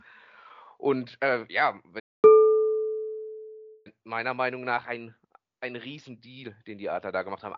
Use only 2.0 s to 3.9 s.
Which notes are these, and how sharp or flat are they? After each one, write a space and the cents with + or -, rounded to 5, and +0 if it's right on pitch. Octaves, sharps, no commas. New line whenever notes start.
A4 -20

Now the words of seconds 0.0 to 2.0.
Mhm. Und äh, ja,